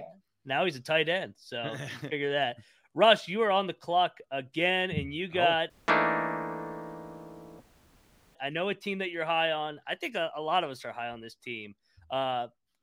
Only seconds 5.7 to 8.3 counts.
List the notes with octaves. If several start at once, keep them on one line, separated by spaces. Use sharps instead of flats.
E3 A3 A#3 D4 D#4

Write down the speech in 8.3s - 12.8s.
Oh. I know a team that you're high on. I think a, a lot of us are high on this team. Uh,